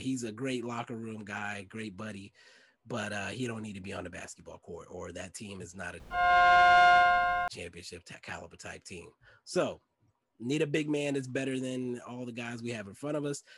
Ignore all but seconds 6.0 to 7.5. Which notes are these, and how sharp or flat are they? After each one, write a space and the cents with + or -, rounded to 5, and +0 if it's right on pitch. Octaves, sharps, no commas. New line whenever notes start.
C5 +20 F5 +30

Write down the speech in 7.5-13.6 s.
championship caliber type team. So need a big man that's better than all the guys we have in front of us.